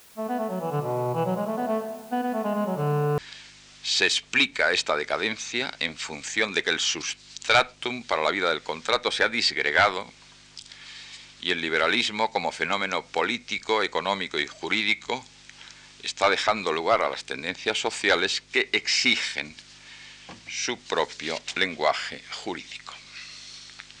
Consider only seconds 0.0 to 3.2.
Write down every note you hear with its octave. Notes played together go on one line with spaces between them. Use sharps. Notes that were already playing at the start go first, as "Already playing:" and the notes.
A3
B3
A3
F#3
E3
D3
B2
E3
F#3
G#3
A3
B3
A3
B3
B3
A3
G#3
G#3
F#3
D3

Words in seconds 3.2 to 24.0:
Se explica esta decadencia en función de que el sustratum para la vida del contrato se ha disgregado y el liberalismo como fenómeno político, económico y jurídico está dejando lugar a las tendencias sociales que exigen su propio lenguaje jurídico.